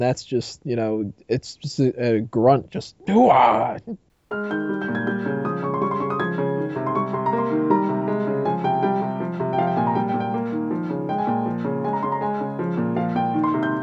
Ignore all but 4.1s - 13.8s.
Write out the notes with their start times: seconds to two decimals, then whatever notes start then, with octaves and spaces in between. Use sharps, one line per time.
4.31 G#3 F6
4.50 D#3 G6
4.69 G3
4.82 G6
4.88 A#2
4.95 G#6
5.07 G3 G6
5.26 C#3
5.44 F3 D#6
5.63 C#3 C#6
5.74 C6
5.81 G3 C#6
5.91 C6
6.00 C#3 C#6
6.10 D#6
6.20 F3 G#6
6.38 C#3
6.57 D#3
6.76 C3
6.87 C6
6.95 G3 C#6
7.13 C3 C6
7.26 A#5
7.33 A#3
7.38 C6
7.51 D#3
7.70 G3 A#5
7.89 C3
8.08 G#3
8.27 C#3
8.45 F3 G#5
8.64 C3 G5
8.83 G3 G5
9.02 C3
9.20 F3
9.40 C3
9.53 G5
9.58 F3 F5
9.67 G5
9.77 A#2 G#5
9.87 A#5
9.95 G3 G5
10.09 G5
10.14 A#2
10.20 G5
10.34 A#3
10.52 D#3
10.71 F3
10.90 C#3
11.09 G#3 G5
11.18 G#5
11.27 A#2 G5
11.46 F3
11.65 C#3
11.84 G#3 G#5
11.93 A#5
12.03 C#3 C6
12.12 A#5
12.21 G#3 G#5
12.41 C#3
12.59 F3
12.77 A#2
12.96 F3 F5
13.15 A#2 G5
13.34 D#3
13.44 C6
13.54 C3
13.63 G6